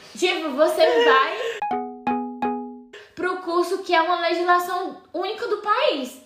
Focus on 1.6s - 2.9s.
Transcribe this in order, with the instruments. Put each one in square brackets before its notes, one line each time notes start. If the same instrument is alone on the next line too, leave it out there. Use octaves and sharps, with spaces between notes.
[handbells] G#5
B3 G#4 F#5
B3 G#4 G#5
B3 G#4 G#5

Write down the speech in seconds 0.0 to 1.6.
Tipo, você vai